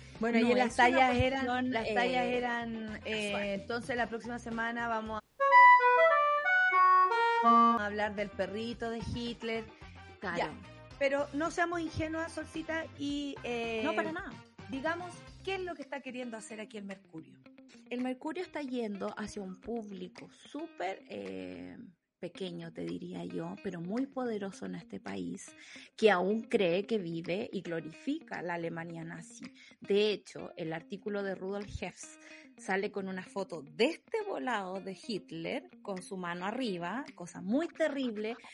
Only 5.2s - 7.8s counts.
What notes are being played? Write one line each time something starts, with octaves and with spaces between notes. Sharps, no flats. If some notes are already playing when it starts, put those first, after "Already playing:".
C#5
B5
B4
E5
D5
F#5
F#4
A#4
A#3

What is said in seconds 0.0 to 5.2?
Bueno, y las tallas eran, las tallas eh, eran, eh, entonces la próxima semana vamos